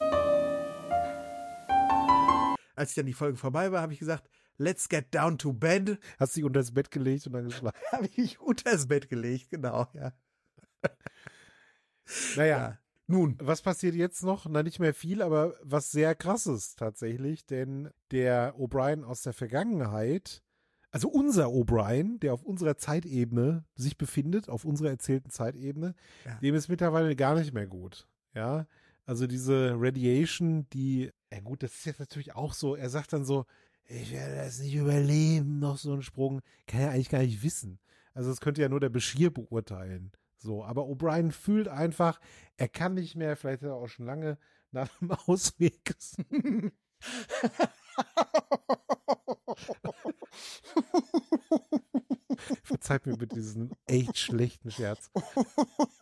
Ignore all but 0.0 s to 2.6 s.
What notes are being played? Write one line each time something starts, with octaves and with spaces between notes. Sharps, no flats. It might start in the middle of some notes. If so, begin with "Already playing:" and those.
Already playing: D#5
D5
F5
G5
A5
B5
C6